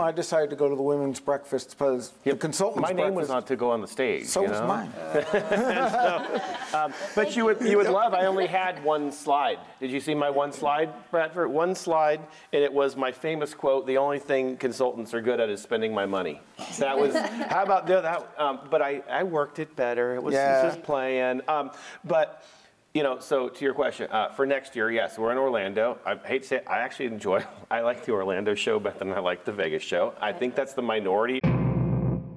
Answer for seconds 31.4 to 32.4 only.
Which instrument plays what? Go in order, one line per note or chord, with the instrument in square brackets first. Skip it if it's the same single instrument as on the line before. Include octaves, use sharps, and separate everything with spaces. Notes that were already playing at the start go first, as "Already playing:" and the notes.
[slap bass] C2 B2 D#3 F3